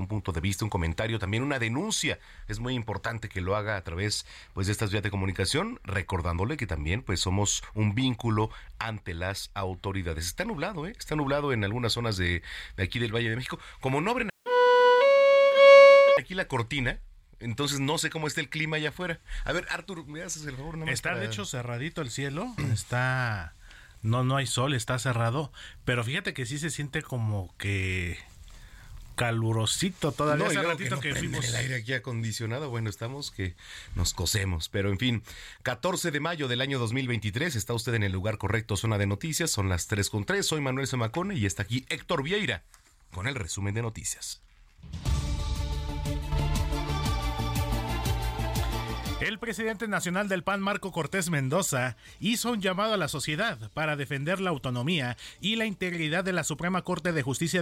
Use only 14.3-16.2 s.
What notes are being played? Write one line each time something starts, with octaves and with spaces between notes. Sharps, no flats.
B4
C#5
C#5